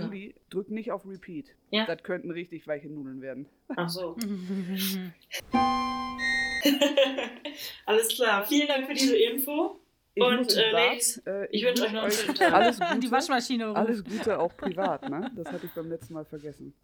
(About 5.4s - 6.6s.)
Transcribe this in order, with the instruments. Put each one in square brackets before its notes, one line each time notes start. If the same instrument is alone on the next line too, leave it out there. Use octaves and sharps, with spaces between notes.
[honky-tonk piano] B3 G5 [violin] C6
[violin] A#6 C7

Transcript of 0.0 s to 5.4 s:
Juli, drück nicht auf Repeat. Ja. Das könnten richtig weiche Nudeln werden. Ach so.